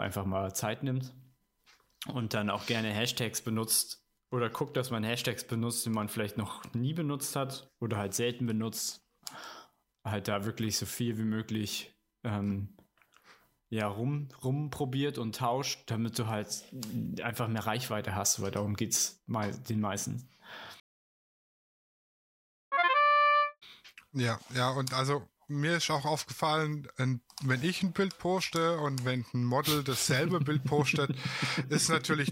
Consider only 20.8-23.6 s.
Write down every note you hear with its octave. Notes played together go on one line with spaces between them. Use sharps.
C#5
F5
F4
C5
D5